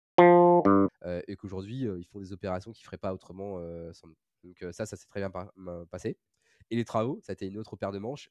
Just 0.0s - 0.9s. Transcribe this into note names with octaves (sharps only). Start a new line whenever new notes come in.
F3
G2